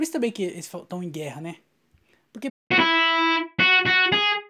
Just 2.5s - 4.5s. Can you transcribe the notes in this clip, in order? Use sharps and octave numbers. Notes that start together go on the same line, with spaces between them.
F#4
E4
F#4
F#4
G#4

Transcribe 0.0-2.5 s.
isso também que eles estão em guerra, né? Porque